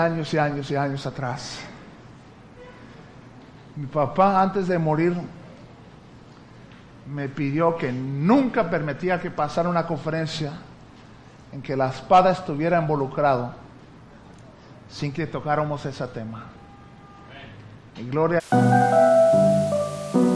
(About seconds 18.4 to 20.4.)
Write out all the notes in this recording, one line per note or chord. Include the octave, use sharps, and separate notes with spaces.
B2 G3 B3 F#5
F#5
G5
F#5
E5
F#2 D3 G3
D5
F#3 B3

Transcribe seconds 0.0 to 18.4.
años y años y años atrás. Mi papá antes de morir me pidió que nunca permitía que pasara una conferencia en que la espada estuviera involucrado sin que tocáramos ese tema. Y gloria